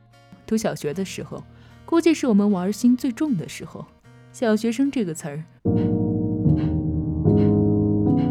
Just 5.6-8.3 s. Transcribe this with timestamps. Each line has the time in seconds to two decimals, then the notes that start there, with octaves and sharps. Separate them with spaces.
5.65 A#1 G#2 F#3 A#3
6.45 E1 D#2 D#3
7.25 G#1 G#2 E3 G#3 C#4
8.06 C#3 E3 B3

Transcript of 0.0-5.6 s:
读小学的时候，估计是我们玩心最重的时候，小学生这个词儿，